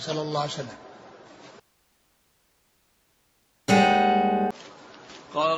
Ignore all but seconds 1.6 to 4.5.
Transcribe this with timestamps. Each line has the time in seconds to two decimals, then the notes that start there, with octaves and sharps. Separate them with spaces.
3.68 D#2 G3 G#3 F#5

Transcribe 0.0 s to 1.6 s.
صلى الله عليه وسلم.